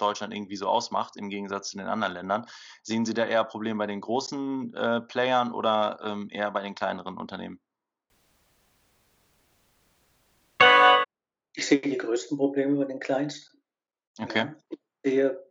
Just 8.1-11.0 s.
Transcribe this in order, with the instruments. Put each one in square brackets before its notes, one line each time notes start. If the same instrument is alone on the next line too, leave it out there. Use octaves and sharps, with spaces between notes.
[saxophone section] D3 B3 [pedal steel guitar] C#5 F#5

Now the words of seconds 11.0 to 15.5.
Ich sehe die größten Probleme bei den kleinsten. Okay. Ja sehe